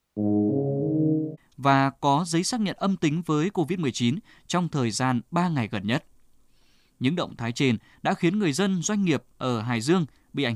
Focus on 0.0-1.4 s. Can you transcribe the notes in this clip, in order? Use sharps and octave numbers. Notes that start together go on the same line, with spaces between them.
G#2
C#3
D#3